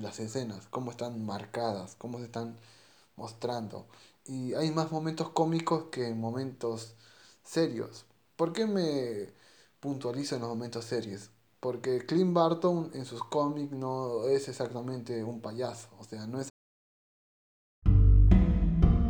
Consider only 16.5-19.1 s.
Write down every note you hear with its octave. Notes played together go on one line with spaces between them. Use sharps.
G1
E3
A#3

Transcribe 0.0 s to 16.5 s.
las escenas, cómo están marcadas, cómo se están mostrando. Y hay más momentos cómicos que momentos serios. ¿Por qué me puntualizo en los momentos serios? Porque Clint Barton en sus cómics no es exactamente un payaso, o sea, no es